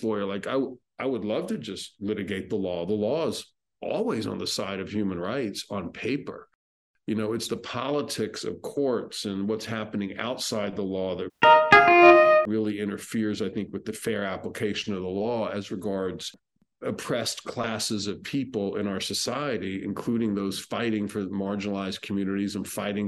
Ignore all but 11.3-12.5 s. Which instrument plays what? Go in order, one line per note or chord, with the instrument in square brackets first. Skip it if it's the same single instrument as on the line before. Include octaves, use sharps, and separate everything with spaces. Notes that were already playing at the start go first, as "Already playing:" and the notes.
[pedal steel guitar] A#4 [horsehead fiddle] D#5
[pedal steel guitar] G#4 [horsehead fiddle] F5
[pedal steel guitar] F4
[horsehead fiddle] D#5